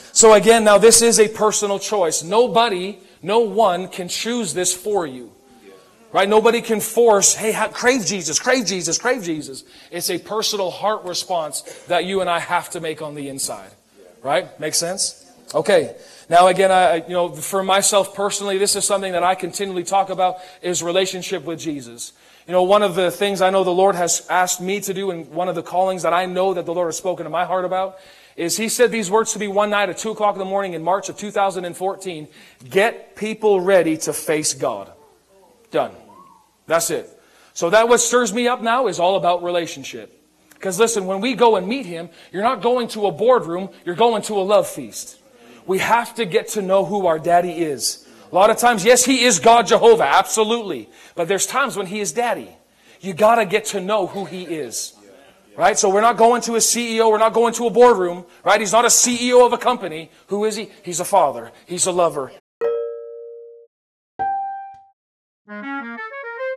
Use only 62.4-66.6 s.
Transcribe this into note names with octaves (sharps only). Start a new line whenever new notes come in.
A#4 D5
G5
G#3
C#4
A#3
A4
C#5
A#4
C5